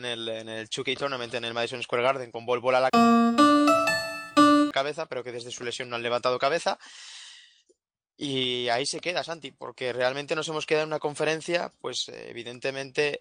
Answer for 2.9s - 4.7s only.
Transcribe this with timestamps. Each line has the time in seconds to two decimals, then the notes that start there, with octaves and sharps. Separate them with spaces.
2.94 A#3
3.38 D4
3.68 E5
3.87 A5
4.37 D4